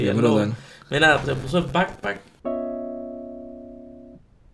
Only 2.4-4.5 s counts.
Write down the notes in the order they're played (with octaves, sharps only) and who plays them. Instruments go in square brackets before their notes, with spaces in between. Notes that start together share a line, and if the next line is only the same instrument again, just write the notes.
[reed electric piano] B3 C#4 F4 C#5 D#5 E5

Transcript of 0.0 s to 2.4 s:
y Bien él lo- brutal. mira, se puso el backpack.